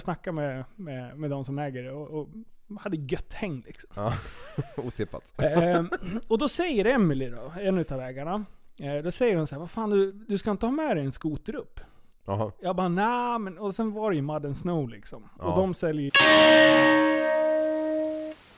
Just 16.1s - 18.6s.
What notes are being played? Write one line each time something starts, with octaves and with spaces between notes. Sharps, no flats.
D#4 C#5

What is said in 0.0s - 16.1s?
och snackade med, med, med de som äger det och, och hade gött häng liksom. ja. Otippat. Eh, och då säger Emily då, en utav ägarna. Eh, då säger hon så här, vad fan du, du ska inte ha med dig en skoter upp? Jaha. Jag bara nej men och sen var det ju Mud and Snow liksom. Ja. Och de säljer